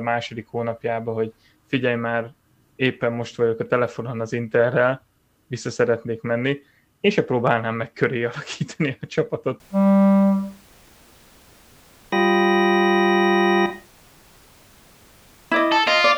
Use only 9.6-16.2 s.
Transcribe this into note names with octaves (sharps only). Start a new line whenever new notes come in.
G3
G3 F4 G5 B5 D#6 A#6
E4 D5 D#5
A4
F4 D#5
D5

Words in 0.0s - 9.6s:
második hónapjában, hogy figyelj már, éppen most vagyok a telefonon az Interrel, vissza szeretnék menni, én se próbálnám meg köré alakítani a csapatot,